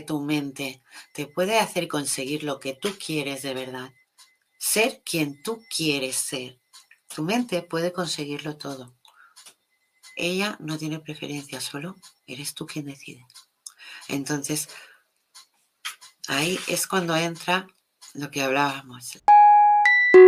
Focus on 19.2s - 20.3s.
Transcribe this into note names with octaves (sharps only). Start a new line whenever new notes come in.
G#5
B6
F#4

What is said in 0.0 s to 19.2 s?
tu mente te puede hacer conseguir lo que tú quieres de verdad. Ser quien tú quieres ser. Tu mente puede conseguirlo todo. Ella no tiene preferencia, solo eres tú quien decide. Entonces, ahí es cuando entra lo que hablábamos,